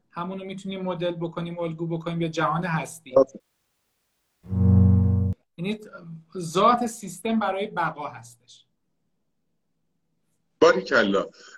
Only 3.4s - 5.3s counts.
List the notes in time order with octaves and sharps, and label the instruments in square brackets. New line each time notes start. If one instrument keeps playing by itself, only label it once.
[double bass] F#2 A#2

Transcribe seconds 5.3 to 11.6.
یعنی ذات سیستم برای بقا هستش. باریکلا.